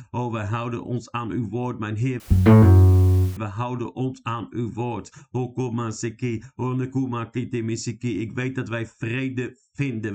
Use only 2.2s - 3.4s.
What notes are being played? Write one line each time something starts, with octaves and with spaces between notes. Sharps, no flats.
F#2
A2
F#2